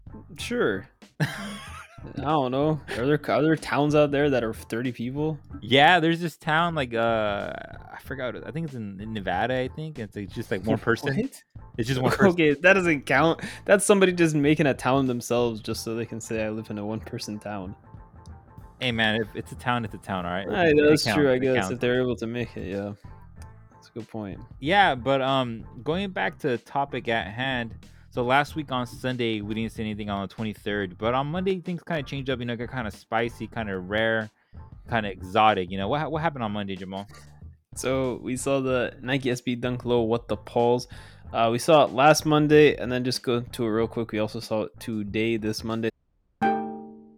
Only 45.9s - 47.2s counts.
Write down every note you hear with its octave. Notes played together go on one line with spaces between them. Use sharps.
A3 D#4 G4 G5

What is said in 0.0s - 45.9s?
sure. I don't know. Are there are there towns out there that are thirty people? Yeah, there's this town like uh I forgot. what I think it's in, in Nevada. I think it's like just like one person. What? It's just one person. Okay, that doesn't count. That's somebody just making a town themselves just so they can say I live in a one person town. Hey man, if it's a town, it's a town. All right. That's counts, true. I guess if they're able to make it, yeah, that's a good point. Yeah, but um, going back to the topic at hand. So last week on Sunday we didn't see anything on the 23rd, but on Monday things kind of changed up. You know, got kind of spicy, kind of rare, kind of exotic. You know, what what happened on Monday, Jamal? So we saw the Nike SB Dunk Low What the Pauls. Uh, we saw it last Monday, and then just go to it real quick. We also saw it today, this Monday.